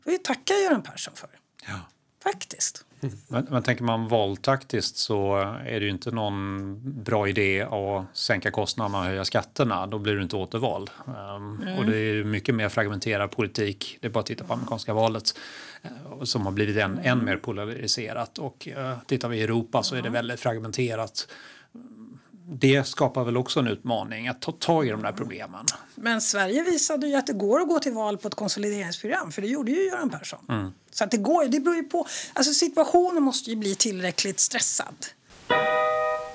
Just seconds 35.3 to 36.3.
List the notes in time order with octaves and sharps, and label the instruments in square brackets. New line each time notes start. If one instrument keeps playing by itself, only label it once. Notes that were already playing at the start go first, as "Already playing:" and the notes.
[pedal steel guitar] B4 D#5 G5 D#6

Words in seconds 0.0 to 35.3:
Vi tacka Göran Persson för. Ja. Faktiskt. Men, men tänker man valtaktiskt så är det ju inte någon bra idé att sänka kostnaderna och höja skatterna. Då blir du inte återvald. Um, Och det är ju mycket mer fragmenterad politik. Det är bara att titta på amerikanska valet eh, som har blivit än, än mer polariserat. Och uh, tittar vi i Europa så är det väldigt fragmenterat. Det skapar väl också en utmaning att ta tag i de där problemen. Men Sverige visade ju att det går att gå till val på ett konsolideringsprogram. För det gjorde ju Göran Persson. Så att det går det beror ju på. Alltså situationen måste ju bli tillräckligt stressad.